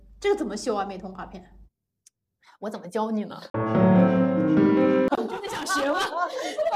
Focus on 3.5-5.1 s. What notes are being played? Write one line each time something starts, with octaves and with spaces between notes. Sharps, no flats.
A2
F#3
C4
C4
D#3
G3
C4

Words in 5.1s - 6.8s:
你 真的想学吗？